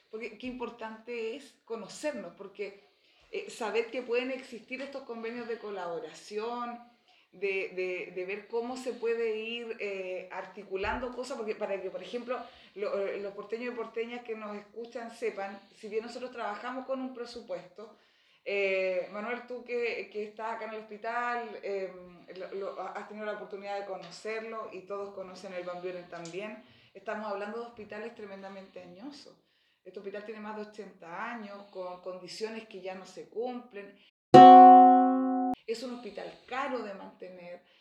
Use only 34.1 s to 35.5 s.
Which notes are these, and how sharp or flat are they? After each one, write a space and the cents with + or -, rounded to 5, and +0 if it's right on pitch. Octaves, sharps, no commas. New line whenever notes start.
C4 +0 F#4 +0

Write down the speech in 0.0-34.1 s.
Porque qué importante es conocernos, porque eh, saber que pueden existir estos convenios de colaboración, de, de- de ver cómo se puede ir eh, articulando cosas, porque para que, por ejemplo, lo- eh, los porteños y porteñas que nos escuchan sepan, si bien nosotros trabajamos con un presupuesto, eh, Manuel, tú que, que estás acá en el hospital, eh, lo- lo- has tenido la oportunidad de conocerlo y todos conocen el Van Buren también. Estamos hablando de hospitales tremendamente añosos. Este hospital tiene más de 80 años, con condiciones que ya no se cumplen.